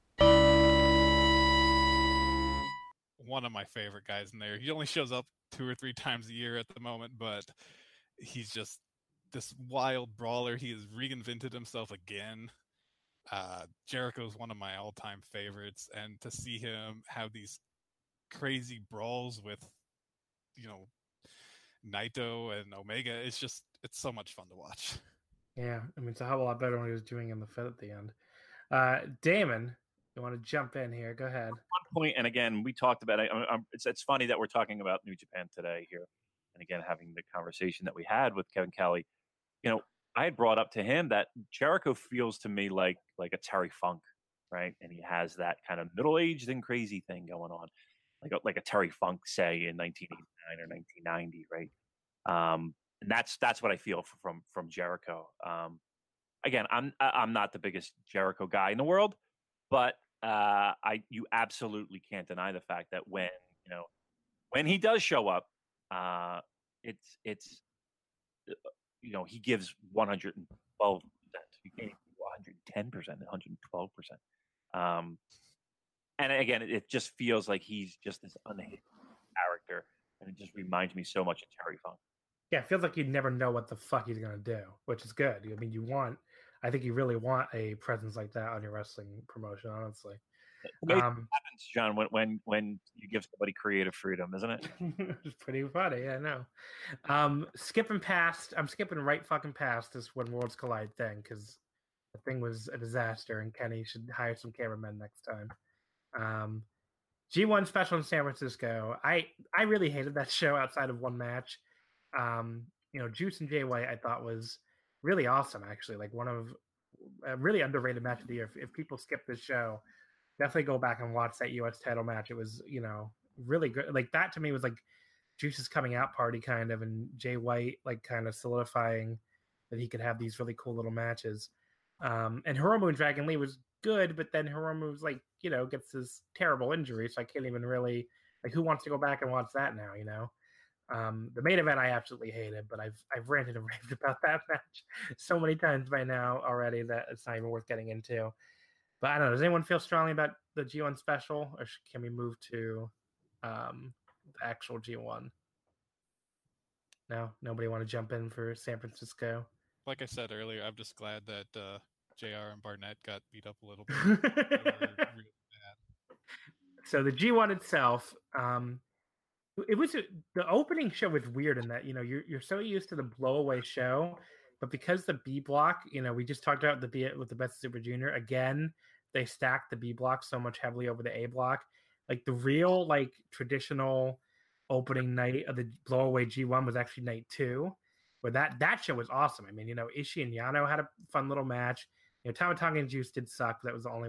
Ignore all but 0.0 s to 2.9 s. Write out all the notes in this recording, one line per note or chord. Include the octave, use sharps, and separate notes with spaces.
C#2 E4 D5 B5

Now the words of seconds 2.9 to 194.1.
one of my favorite guys in there. He only shows up two or three times a year at the moment, but he's just this wild brawler. He has reinvented himself again. Uh, Jericho is one of my all-time favorites, and to see him have these crazy brawls with, you know, Naito and Omega, it's just it's so much fun to watch. Yeah, I mean it's a hell of a lot better than he was doing in the Fed at the end. Uh, Damon, you want to jump in here? Go ahead. One point, and again, we talked about it. I, it's it's funny that we're talking about New Japan today here, and again having the conversation that we had with Kevin Kelly. You know, I had brought up to him that Jericho feels to me like like a Terry Funk, right? And he has that kind of middle aged and crazy thing going on, like a, like a Terry Funk say in 1989 or 1990, right? Um, and that's that's what I feel from from Jericho. Um, again, I'm I'm not the biggest Jericho guy in the world, but uh, I you absolutely can't deny the fact that when you know when he does show up, uh, it's it's you know he gives 112 percent. You can't 110 percent, 112 percent. Um, and again, it just feels like he's just this unhinged character, and it just reminds me so much of Terry Funk. Yeah, it feels like you never know what the fuck he's gonna do, which is good. I mean, you want, I think you really want a presence like that on your wrestling promotion, honestly. Um, happens, John, when when when you give somebody creative freedom, isn't it? it's pretty funny, I know. Um, skipping past, I'm skipping right fucking past this when worlds collide thing because the thing was a disaster, and Kenny should hire some cameramen next time. Um, G1 special in San Francisco. I I really hated that show outside of one match Um, you know, Juice and Jay White, I thought was really awesome. Actually, like one of a really underrated match of the year. If, if people skip this show, definitely go back and watch that U.S. title match. It was, you know, really good. Like that to me was like Juice's coming out party kind of, and Jay White like kind of solidifying that he could have these really cool little matches. Um, and Hiromu and Dragon Lee was good, but then Hiromu was like, you know, gets this terrible injury, so I can't even really like who wants to go back and watch that now, you know? Um, the main event I absolutely hated, but I've I've ranted and raved about that match so many times by now already that it's not even worth getting into. But I don't know. Does anyone feel strongly about the G1 special, or can we move to um, the actual G1? No, nobody want to jump in for San Francisco. Like I said earlier, I'm just glad that uh, Jr. and Barnett got beat up a little bit. really so the G1 itself, um, it was the opening show was weird in that you know you're you're so used to the blowaway show, but because the B block, you know, we just talked about the B with the best Super Junior again, they stacked the B block so much heavily over the A block. Like the real like traditional opening night of the blowaway G1 was actually night two, where that that show was awesome. I mean, you know, Ishii and Yano had a fun little match. You know, Tama Tonga and Juice did suck, but that was the only